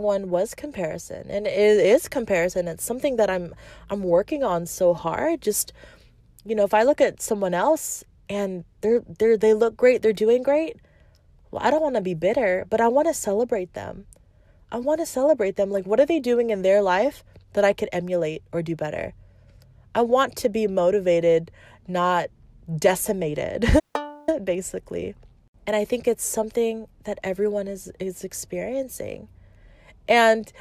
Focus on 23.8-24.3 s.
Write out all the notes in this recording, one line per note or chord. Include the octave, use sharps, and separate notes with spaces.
D4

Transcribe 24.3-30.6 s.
basically. And I think it's something that everyone is is experiencing. And